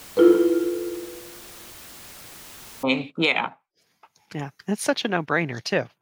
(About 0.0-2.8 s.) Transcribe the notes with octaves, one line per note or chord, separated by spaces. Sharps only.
E4 F4 A4 B4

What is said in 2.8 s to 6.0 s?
Yeah. Yeah. It's such a no brainer too.